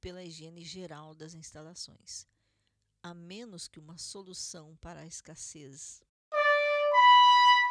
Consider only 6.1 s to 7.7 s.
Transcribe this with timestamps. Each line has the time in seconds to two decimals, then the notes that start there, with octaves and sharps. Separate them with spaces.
6.33 D5
6.93 B5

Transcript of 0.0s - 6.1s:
pela higiene geral das instalações. A menos que uma solução para a escassez